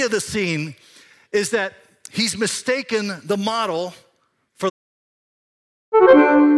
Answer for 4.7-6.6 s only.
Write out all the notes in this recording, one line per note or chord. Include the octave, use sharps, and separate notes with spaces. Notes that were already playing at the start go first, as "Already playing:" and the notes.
A4
F#4
C5
D4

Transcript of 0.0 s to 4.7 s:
of the scene is that he's mistaken the model for